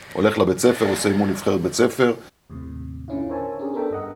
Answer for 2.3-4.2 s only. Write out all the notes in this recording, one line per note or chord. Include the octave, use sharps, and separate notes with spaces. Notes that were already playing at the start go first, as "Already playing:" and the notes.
D#2 A2 C3
A2 D3 C#4 E4 F4
A#4 C5 C#5 E5 G#5 A5
C#4 D4 G4 G#4
B3 D4 A4 A#4 E5 G5
G2 D#5 F#5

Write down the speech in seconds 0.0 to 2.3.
הולך לבית ספר, עושה אימון נבחרת בית ספר,